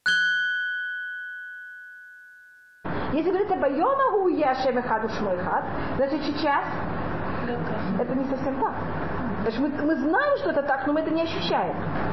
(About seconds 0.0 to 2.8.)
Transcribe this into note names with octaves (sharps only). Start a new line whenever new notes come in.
F#6 G#6 G7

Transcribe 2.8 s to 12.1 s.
Если говорится Байомагу е Ашем Эхад, Ушмо Эхад, значит сейчас это не совсем так. Значит, мы, мы знаем, что это так, но мы это не ощущаем.